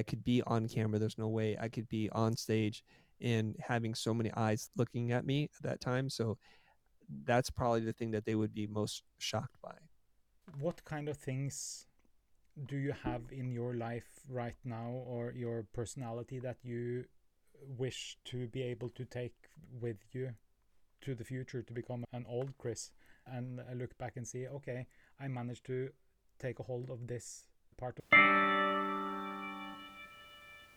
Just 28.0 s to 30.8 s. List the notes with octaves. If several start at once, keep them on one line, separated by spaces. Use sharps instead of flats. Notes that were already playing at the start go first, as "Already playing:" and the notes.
G3 C#4 D4 D5 E6 A#6 C7